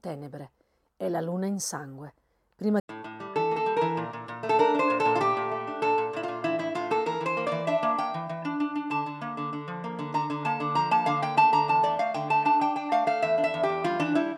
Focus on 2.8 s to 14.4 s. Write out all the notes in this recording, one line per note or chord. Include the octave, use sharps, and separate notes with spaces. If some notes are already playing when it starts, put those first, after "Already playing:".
A2
A2
G3
E3 A4
A#3
A4
G3
E3 A#4
A#2
A#2
A#2
A3
A4
D4 A#4
D4 C5
A#2
A4
A#2
F4
A3 G4
A#2
A3
D4
A#2 A4
A#2
A#2 E4
A#2 F4
E3 E4
A2 E4
A2 F4
A#3 A4
E3 A#4
E3
C5
A#3
E3 D5
D4 E5
A#3
A#3 G5
E3
E3
D4
D4
D4
D3 A5
D3
A#3
D3
D3
F3
A#3
D3
D3 A#5
D3
A#3 A5
D3
F3 A#5
A#3 A5
D3 F5
A#3 G5
A3 A5
D3 A#5
E2 A5
A3 D5
A3 F5
D3 G5
A3 A5
D4 A5
D4 G5
D4 G5
A3 F5
A3 F5
E2 E5
D4
E5
E2
G4
E2
G3 F4
E3 D4
G3 E4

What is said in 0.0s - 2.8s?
tenebre e la luna in sangue, prima